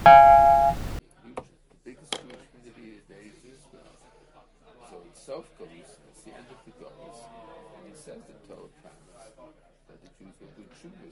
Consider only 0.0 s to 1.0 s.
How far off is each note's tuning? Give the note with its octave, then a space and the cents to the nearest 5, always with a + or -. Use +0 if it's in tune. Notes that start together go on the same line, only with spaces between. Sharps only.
F5 -30 G#5 -5